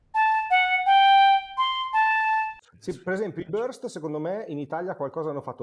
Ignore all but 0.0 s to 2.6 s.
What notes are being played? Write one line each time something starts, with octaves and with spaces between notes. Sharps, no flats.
A5
F#5
G5
C6
A5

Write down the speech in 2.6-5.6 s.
sì. Per esempio i Burst, secondo me, in Italia qualcosa hanno fatto.